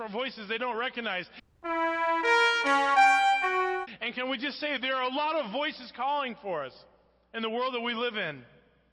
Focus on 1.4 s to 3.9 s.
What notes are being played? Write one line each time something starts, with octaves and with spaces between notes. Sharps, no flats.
E4
A#4
C#4
G5
F#4